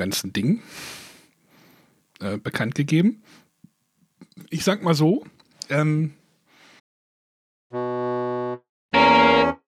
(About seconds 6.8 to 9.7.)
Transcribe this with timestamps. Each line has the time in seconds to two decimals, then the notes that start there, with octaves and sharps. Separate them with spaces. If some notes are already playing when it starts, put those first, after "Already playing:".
7.72 B2
8.94 E2 A#3 C#4 A#4